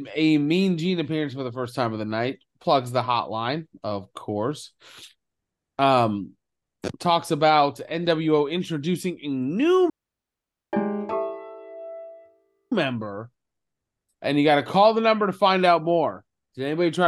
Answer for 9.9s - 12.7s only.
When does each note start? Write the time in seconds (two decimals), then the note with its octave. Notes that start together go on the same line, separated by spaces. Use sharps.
10.73 G#3 E4 G4 D5 G#5
11.09 G4 A4 E5 A5